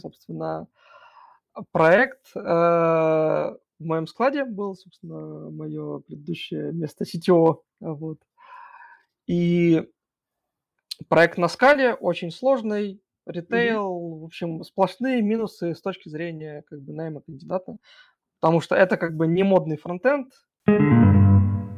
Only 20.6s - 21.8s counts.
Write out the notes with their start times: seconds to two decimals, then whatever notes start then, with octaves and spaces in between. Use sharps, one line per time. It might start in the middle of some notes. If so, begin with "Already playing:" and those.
20.68 G#3
20.80 D3
20.91 A#2
21.03 G2
21.14 G2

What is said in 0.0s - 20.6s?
Собственно, проект э, в моем складе был, собственно, мое предыдущее место CTO. Вот. И проект на скале очень сложный, ритейл, в общем, сплошные минусы с точки зрения как бы найма кандидата, потому что это как бы не модный фронтенд